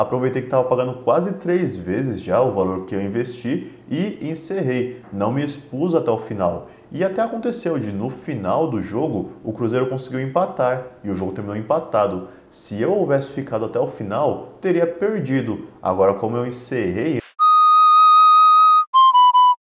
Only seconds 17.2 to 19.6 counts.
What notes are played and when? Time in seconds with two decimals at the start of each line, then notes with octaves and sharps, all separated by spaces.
17.40 D#6
18.94 C6
19.14 B5
19.34 B5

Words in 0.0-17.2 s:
aproveitei que estava pagando quase três vezes já o valor que eu investi e encerrei. Não me expus até o final. E até aconteceu de no final do jogo o Cruzeiro conseguiu empatar e o jogo terminou empatado. Se eu houvesse ficado até o final, teria perdido. Agora, como eu encerrei